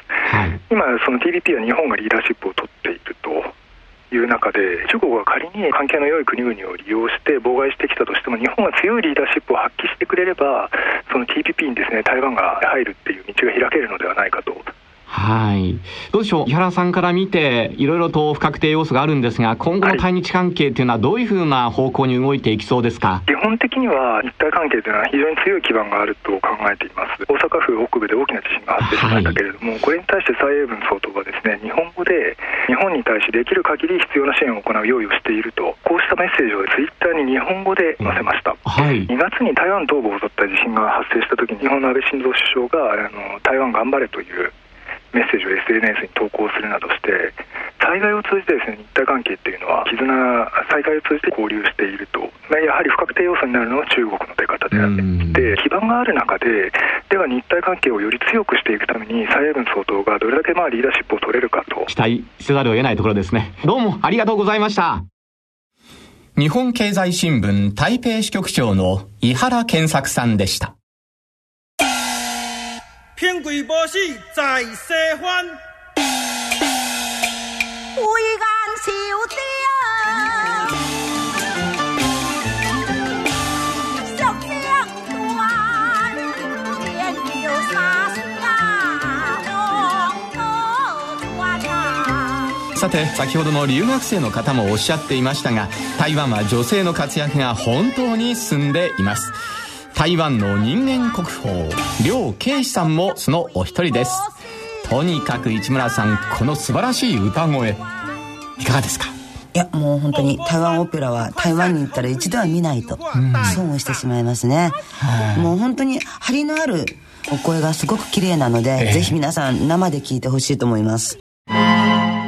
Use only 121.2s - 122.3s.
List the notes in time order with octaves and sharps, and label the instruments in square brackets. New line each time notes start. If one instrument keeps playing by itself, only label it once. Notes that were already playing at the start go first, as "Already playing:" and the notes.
[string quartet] A2 F3 G#3 B5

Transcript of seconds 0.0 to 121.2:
はい、今、その TPP は日本がリーダーシップを取ってい いう中で、中国が仮に関係の良い国々を利用して妨害してきたとしても、日本が強いリーダーシップを発揮してくれれば、その TPP にですね台湾が入るっていう道が開けるのではないかと。はい。どうでしょう、井原さんから見て、いろいろと不確定要素があるんですが、今後の対日関係というのは、どういうふうな方向に動いていきそうですか、基本的には、日台関係というのは非常に強い基盤があると考えています。大阪府北部で大きな地震が発生しましたけれども、はい、これに対して蔡英文総統はですね、日本語で、日本に対しできる限り必要な支援を行う用意をしていると、こうしたメッセージをツイッターに日本語で載せました。はい、2月に台湾東部を襲った地震が発生した時に、日本の安倍晋三首相が、あの台湾頑張れという メッセージを SNS に投稿するなどして 災害を通じてですね日台関係っていうのは絆災害を通じて交流していると。やはり不確定要素になるのは中国の出方であって。基盤がある中ででは日台関係をより強くしていくために蔡英文総統がどれだけまあリーダーシップを取れるかと。期待せざるを得ないところですね。どうもありがとうございました。日本経済新聞台北支局長の伊原健作さんでした。偏贵无死在西方，为眼受さて先ほどの留学生の方もおっしゃっていましたが台湾は女性の活躍が本当に進んでいます台湾の人間国宝梁慶史さんもそのお一人ですとにかく市村さんこの素晴らしい歌声いかがですか？いやもう本当に台湾オペラは台湾に行ったら一度は見ないと損をしてしまいますね、もう本当に張りのあるお声がすごく綺麗なので、えー、ぜひ皆さん生で聞いてほしいと思います。